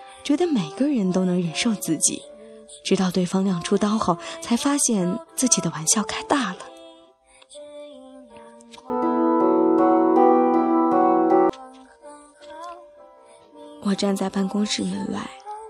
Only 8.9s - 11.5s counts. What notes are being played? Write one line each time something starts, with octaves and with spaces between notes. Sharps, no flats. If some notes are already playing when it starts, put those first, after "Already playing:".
Already playing: B3 A4
E4
F#3
F#3 F#4
B3 G4
E4
F#3 F#4
F#3 G4